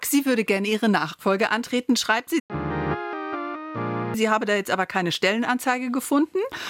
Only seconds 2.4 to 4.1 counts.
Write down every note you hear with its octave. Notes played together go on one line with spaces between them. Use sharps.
D#2 D3 F3 G#3
G4 A#4
F4 G#4
D#4 G4
D4 F4
D#4
A#2 F3 G#3 D4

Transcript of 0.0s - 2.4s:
Sie würde gerne ihre Nachfolge antreten, schreibt sie.